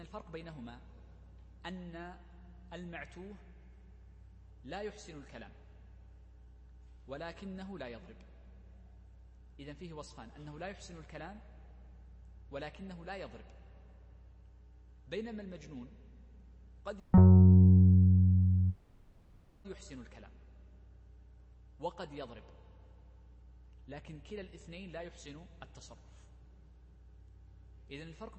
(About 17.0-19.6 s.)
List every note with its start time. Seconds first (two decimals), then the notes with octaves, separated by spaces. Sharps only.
17.14 F#2 F#3